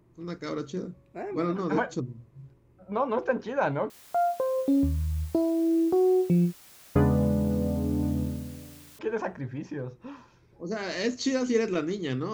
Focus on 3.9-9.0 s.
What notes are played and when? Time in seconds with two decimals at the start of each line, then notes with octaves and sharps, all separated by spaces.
4.14 F5
4.40 C5
4.68 C#4
4.83 D#2
5.35 E4
5.92 F#4
6.30 F3
6.95 E2 C#3 G#3 B3 D4